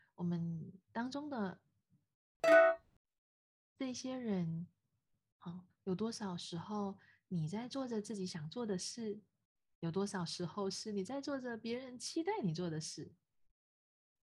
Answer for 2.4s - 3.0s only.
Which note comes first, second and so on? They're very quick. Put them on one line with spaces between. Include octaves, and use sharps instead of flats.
E5 D#4 F#4